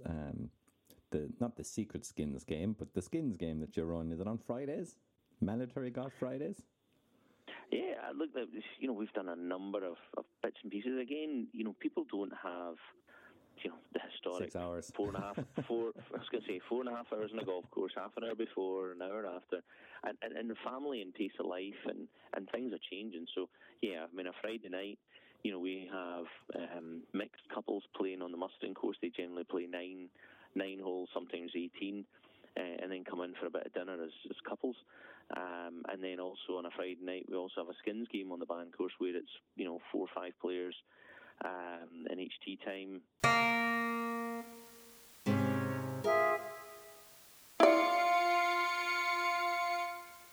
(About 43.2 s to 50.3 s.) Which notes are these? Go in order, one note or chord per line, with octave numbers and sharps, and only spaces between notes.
A#3
G#2 C3 C#4
F4 G#4 A#4 E5
E4 F4 D5 F5 C#7